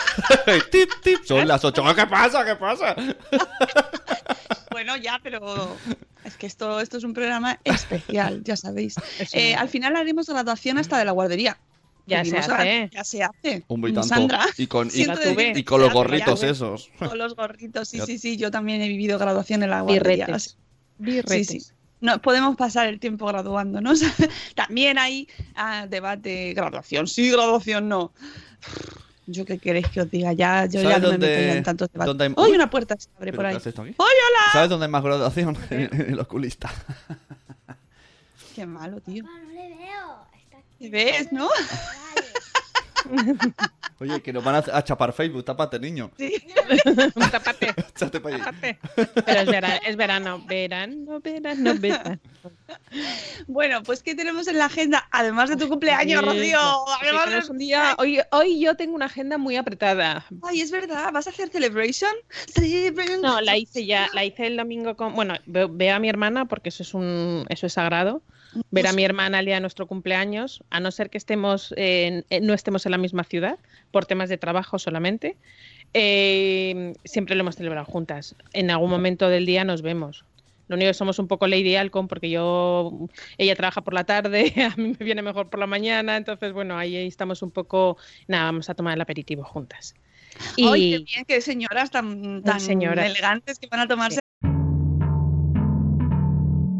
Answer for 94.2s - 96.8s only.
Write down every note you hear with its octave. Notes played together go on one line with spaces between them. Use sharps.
E2 D3 A3 C#4
E2 D3
E2 D3 G#3 B3
B3
E2 D3 F#3 A3